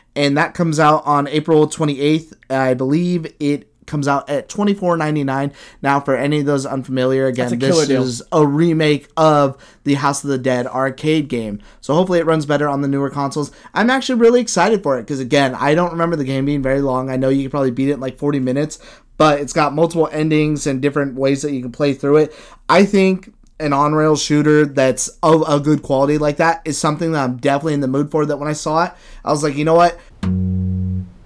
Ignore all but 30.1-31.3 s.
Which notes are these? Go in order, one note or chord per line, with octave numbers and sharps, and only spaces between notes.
F#2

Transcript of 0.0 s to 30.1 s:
And that comes out on April 28th. I believe it comes out at $24.99. Now, for any of those unfamiliar, again, this deal. is a remake of the House of the Dead arcade game. So hopefully it runs better on the newer consoles. I'm actually really excited for it because again, I don't remember the game being very long. I know you could probably beat it in like 40 minutes, but it's got multiple endings and different ways that you can play through it. I think an on-rail shooter that's of a good quality like that is something that I'm definitely in the mood for. That when I saw it, I was like, you know what?